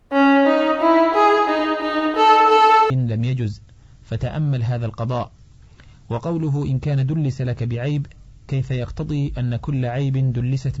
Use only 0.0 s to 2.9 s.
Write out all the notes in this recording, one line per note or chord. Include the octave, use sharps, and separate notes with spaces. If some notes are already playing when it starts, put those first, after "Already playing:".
C#4
D#4
E4
G#4
D#4
D#4
A4
A4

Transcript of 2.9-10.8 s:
لم يجز فتأمل هذا القضاء. وقوله إن كان دلس لك بعيب كيف يقتضي أن كل عيب دلست